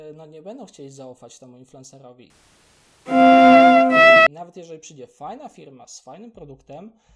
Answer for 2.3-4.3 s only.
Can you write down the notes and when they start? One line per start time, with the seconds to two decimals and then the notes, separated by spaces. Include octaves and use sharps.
3.09 C4 F5
3.92 E5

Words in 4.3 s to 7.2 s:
I nawet jeżeli przyjdzie fajna firma z fajnym produktem,